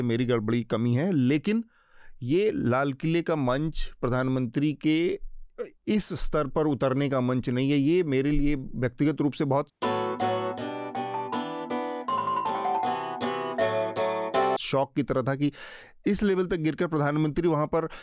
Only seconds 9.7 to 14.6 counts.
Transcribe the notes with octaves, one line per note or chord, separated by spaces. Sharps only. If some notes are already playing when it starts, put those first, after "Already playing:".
A2 F#3 B3 F#4 A4 B5
A2 F#3 B3 F#4 A4 F#5
B2 G3 D4
B2 G3 D4 G5
A5
E3 B3 D4 B5
E3 B3 D4
A2 G3 C4 C6
B5
C6
B5
A2 G3 C4 A5
G5
F#5
A5
C3 E3 B3 F#4 F#5
C3 E3 B3 F#4
A2 F#3 A3 E5
A2 F#3 A3
C3 G3 C4 F#4 A4 E5